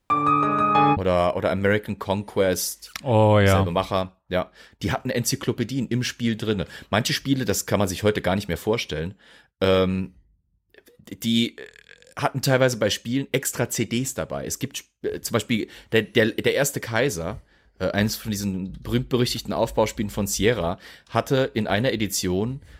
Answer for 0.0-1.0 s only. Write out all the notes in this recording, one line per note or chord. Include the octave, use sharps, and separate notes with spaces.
D3 D6
D#6
G#3 D#6
D#6
D3 G#5